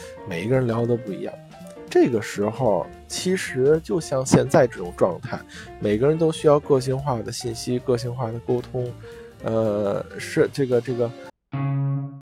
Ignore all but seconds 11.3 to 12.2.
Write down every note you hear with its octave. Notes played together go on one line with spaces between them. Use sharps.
C#3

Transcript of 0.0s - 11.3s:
每一个人聊的都不一样，这个时候其实就像现在这种状态，每个人都需要个性化的信息、个性化的沟通。呃，社这个这个